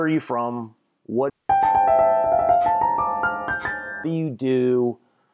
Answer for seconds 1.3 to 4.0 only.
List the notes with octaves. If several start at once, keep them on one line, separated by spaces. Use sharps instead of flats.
G5
A5
G5
E5
E5
E5
F5
E5
F5
A5
A#5
D6
F6
G6
A6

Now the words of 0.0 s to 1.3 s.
are you from? What